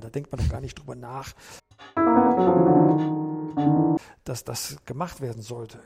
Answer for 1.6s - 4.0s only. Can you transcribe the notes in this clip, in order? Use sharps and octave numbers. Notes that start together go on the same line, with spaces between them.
E4
A#3
B3
B3
F#3
F3
E3
D3
D#3
D3
D#3
E3